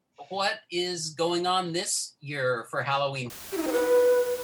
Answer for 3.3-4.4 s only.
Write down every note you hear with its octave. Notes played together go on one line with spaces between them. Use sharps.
G4
E4
D#4
C5
B4